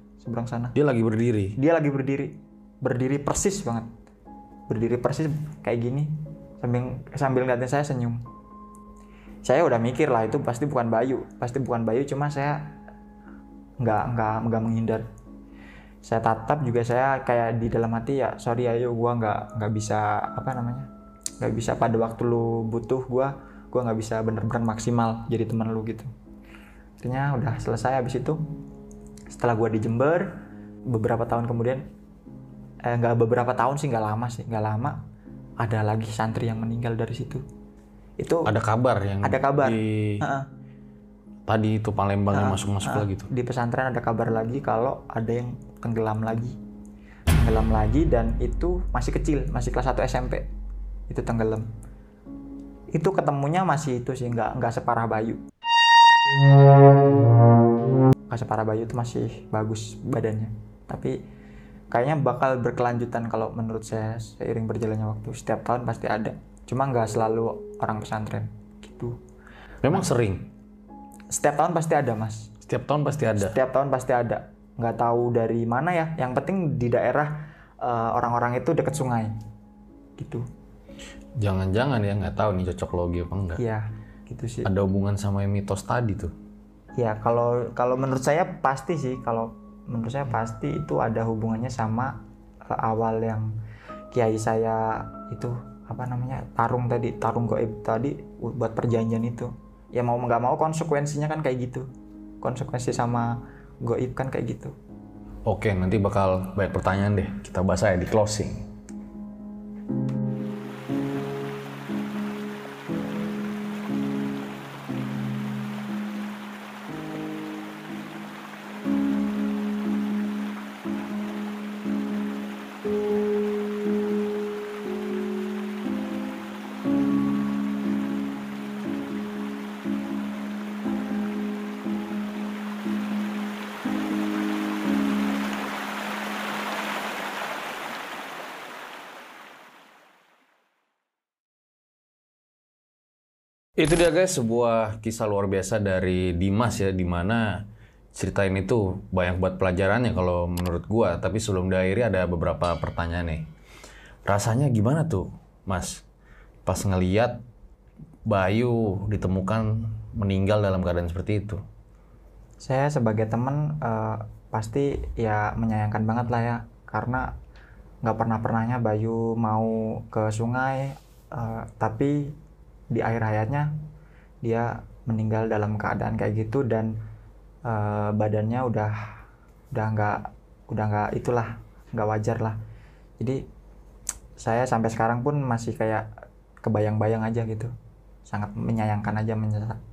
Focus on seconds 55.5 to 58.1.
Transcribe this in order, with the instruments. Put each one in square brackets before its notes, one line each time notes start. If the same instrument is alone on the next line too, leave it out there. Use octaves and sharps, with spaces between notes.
[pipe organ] A#5
C#3
A#2
C3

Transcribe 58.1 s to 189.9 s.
Nggak separah Bayu itu masih bagus badannya. Tapi kayaknya bakal berkelanjutan kalau menurut saya seiring berjalannya waktu. Setiap tahun pasti ada. Cuma nggak selalu orang pesantren gitu. Memang sering. Setiap tahun pasti ada, Mas. Setiap tahun pasti ada. Setiap tahun pasti ada. Nggak tahu dari mana ya. Yang penting di daerah eh, orang-orang itu deket sungai. Gitu. Jangan-jangan ya nggak tahu nih cocok logi apa enggak. Iya, gitu sih. Ada hubungan sama yang mitos tadi tuh. Ya kalau kalau menurut saya pasti sih. Kalau menurut saya pasti itu ada hubungannya sama awal yang kiai saya itu apa namanya tarung tadi tarung goib tadi buat perjanjian itu. Ya mau nggak mau konsekuensinya kan kayak gitu. Konsekuensi sama goib kan kayak gitu. Oke, nanti bakal banyak pertanyaan deh. Kita bahas aja di closing. Itu dia guys, sebuah kisah luar biasa dari Dimas ya, di mana cerita ini tuh banyak buat pelajarannya kalau menurut gua. Tapi sebelum diakhiri ada beberapa pertanyaan nih. Rasanya gimana tuh, Mas? Pas ngeliat Bayu ditemukan meninggal dalam keadaan seperti itu. Saya sebagai teman eh, pasti ya menyayangkan banget lah ya karena nggak pernah pernahnya Bayu mau ke sungai eh, tapi di akhir hayatnya dia meninggal dalam keadaan kayak gitu dan eh, badannya udah udah nggak udah nggak itulah nggak wajar lah. Jadi saya sampai sekarang pun masih kayak kebayang-bayang aja gitu. Sangat menyayangkan aja menyesal,